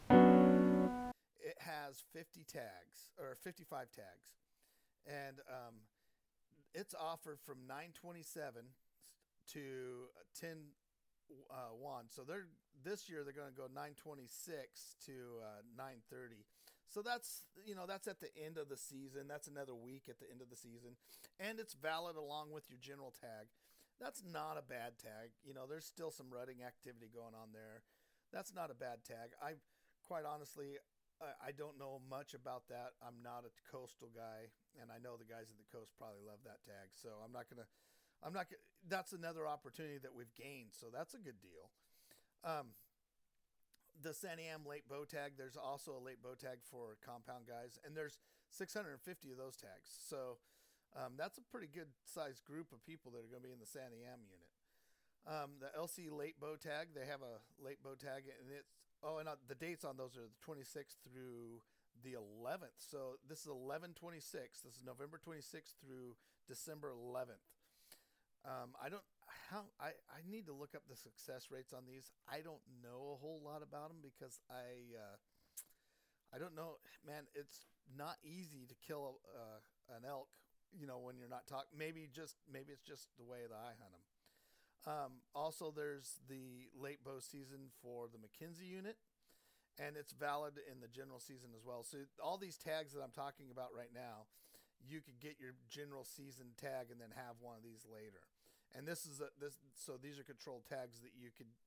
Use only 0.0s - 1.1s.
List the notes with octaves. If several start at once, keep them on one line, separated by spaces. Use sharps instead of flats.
F#3 B3 C#4 D4